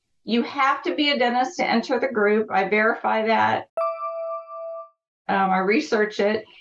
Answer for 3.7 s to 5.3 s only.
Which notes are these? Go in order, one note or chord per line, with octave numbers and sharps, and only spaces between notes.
E5 D6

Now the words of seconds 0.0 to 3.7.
You have to be a dentist to enter the group. I verify that.